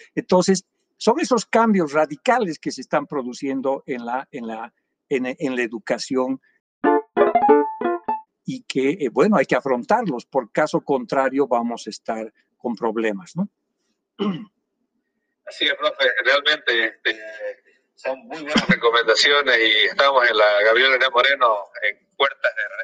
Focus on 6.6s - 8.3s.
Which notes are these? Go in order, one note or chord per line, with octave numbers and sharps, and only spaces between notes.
D4 F4 A4
F4 G#4 B4 D5
E5
F5
G#5
D4 A4 A5
F4 B4
A5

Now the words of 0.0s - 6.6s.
Entonces, son esos cambios radicales que se están produciendo en la, en la, en, la educación